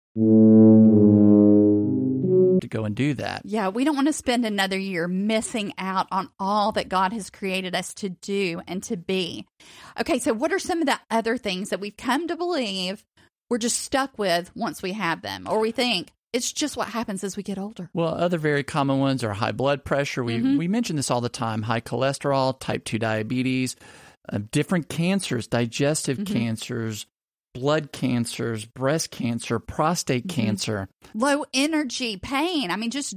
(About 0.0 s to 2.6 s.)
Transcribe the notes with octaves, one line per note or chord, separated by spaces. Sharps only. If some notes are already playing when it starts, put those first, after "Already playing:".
A2
G#2
C3
F#3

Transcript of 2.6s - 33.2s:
to go and do that. Yeah, we don't want to spend another year missing out on all that God has created us to do and to be. Okay, so what are some of the other things that we've come to believe we're just stuck with once we have them, or we think it's just what happens as we get older? Well, other very common ones are high blood pressure. We, Mhm. we mention this all the time high cholesterol, type 2 diabetes, uh, different cancers, digestive Mhm. cancers, blood cancers, breast cancer, prostate Mhm. cancer. Low energy, pain. I mean, just